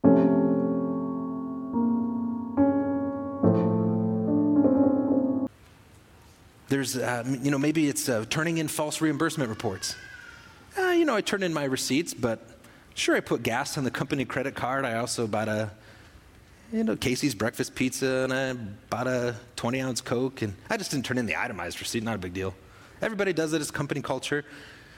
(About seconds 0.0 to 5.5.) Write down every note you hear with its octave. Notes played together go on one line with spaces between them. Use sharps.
C3 F3 A3 C#4
A#3
C#4
A2 F3 A3
D4
C#4
C4
C#4
C4
C#4
C4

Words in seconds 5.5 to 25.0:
There's, uh, you know, maybe it's uh, turning in false reimbursement reports. Uh, you know, I turn in my receipts, but sure, I put gas on the company credit card. I also bought a, you know, Casey's breakfast pizza and I bought a 20 ounce Coke, and I just didn't turn in the itemized receipt, not a big deal. Everybody does it, it's company culture.